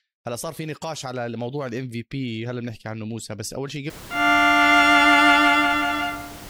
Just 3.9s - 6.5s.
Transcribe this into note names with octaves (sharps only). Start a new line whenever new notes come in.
D4 F5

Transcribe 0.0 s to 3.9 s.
هلا صار في نقاش على موضوع ال MVP هلا بنحكي عنه موسى بس أول شيء